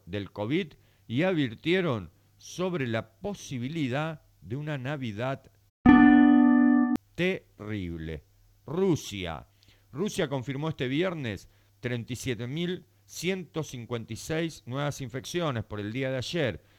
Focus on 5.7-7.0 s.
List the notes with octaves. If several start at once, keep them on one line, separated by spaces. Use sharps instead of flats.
B3 D4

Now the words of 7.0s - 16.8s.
terrible. Rusia. Rusia confirmó este viernes 37.156 nuevas infecciones por el día de ayer